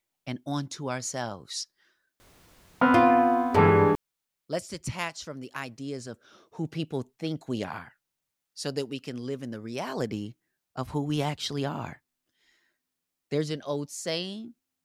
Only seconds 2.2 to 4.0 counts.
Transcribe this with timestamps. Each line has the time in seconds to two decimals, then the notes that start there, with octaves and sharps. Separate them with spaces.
2.81 B3 C4 F6
2.94 F4
3.54 G2 E3 G#3 A3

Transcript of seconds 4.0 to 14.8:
Let's detach from the ideas of who people think we are so that we can live in the reality of who we actually are. There's an old saying